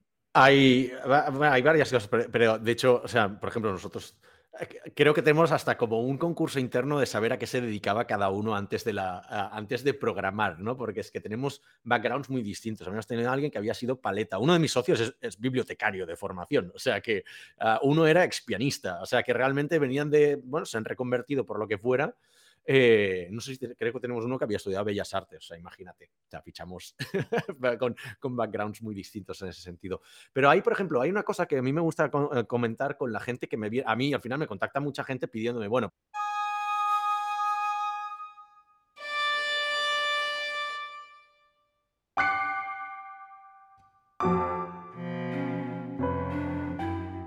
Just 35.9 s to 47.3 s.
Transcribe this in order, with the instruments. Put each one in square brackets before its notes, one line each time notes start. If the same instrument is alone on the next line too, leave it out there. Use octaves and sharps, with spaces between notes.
[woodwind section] G#5 D#6
[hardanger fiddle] D5 D6
[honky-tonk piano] G5 D6 F#6 C7 C#7
F2 F#4 D6
[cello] B2 F3
[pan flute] C#4
[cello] F2 [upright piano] C3 C#4 B4
[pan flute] D4
[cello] F#2 [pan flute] E4 [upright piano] G5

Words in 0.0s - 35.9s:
Hay, hay varias cosas, pero, de hecho, o sea, por ejemplo, nosotros Creo que tenemos hasta como un concurso interno de saber a qué se dedicaba cada uno antes de, la, antes de programar, ¿no? Porque es que tenemos backgrounds muy distintos. Habíamos tenido a alguien que había sido paleta. Uno de mis socios es, bibliotecario de formación, o sea que ah, uno era expianista, o sea que realmente venían de, bueno, se han reconvertido por lo que fuera eh, no sé si creo que tenemos uno que había estudiado Bellas Artes, o sea, imagínate, o sea, fichamos con, backgrounds muy distintos en ese sentido. Pero ahí, por ejemplo, hay una cosa que a mí me gusta eh, comentar con la gente que me viene, a mí al final me contacta mucha gente pidiéndome, bueno,